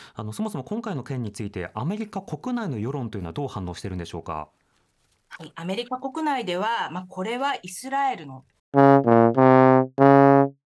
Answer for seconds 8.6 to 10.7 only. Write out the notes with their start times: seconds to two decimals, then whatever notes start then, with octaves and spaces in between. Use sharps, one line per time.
8.75 C#3
9.05 A#2
9.36 C3
9.98 C#3